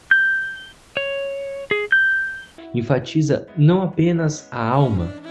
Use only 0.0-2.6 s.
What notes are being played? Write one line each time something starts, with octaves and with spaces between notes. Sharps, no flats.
G6
C#5
G#4
G6